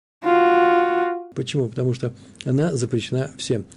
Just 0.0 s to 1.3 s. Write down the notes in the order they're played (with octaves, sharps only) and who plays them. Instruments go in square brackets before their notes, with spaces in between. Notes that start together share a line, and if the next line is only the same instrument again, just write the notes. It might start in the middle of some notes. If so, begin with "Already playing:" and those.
[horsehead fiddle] F4 F#4